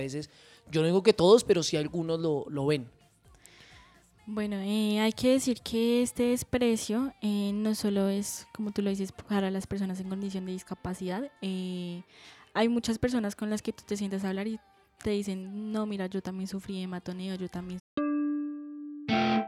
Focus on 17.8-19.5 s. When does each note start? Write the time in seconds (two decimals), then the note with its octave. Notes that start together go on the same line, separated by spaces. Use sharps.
17.97 D4
19.09 A3 F4 E5 G5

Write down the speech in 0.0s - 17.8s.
veces, yo no digo que todos, pero sí algunos lo, lo ven? Bueno, eh, hay que decir que este desprecio eh, no solo es, como tú lo dices, para las personas en condición de discapacidad. eh, hay muchas personas con las que tú te sientes a hablar y te dicen, no, mira, yo también sufrí de matoneo, yo también